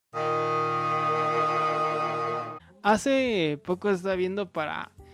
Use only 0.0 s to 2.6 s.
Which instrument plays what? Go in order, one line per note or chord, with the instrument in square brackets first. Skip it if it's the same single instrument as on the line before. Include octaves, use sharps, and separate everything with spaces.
[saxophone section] A#2 D#3 [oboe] D#6